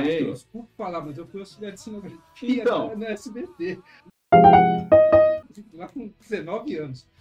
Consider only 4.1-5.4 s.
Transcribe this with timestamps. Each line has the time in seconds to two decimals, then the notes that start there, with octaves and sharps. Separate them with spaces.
4.32 C3 F3 G#3 F5
4.44 G5
4.53 F#5
4.92 D#5
5.12 D#5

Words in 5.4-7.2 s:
lá com 19 anos.